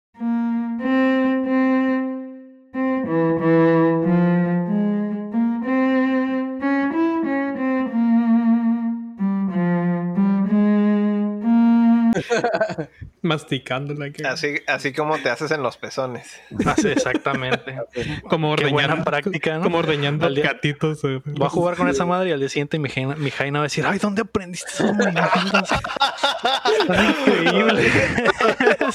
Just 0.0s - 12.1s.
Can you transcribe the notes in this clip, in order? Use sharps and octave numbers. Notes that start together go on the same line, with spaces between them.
A#3
C4
C4
C4
E3
E3
F3
G#3
A#3
C4
C#4
E4
C#4
C4
A#3
G3
F3
G3
G#3
A#3